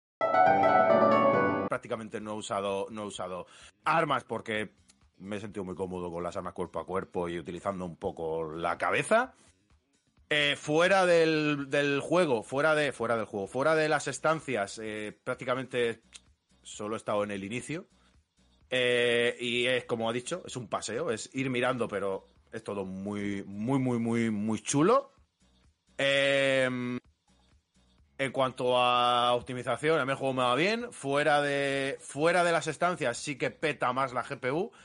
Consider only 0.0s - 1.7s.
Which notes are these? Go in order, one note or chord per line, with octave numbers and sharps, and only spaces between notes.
E5
F#5
G2 G5
E5
F#5
F#3 A3 D5
D5
C#5
G2 B4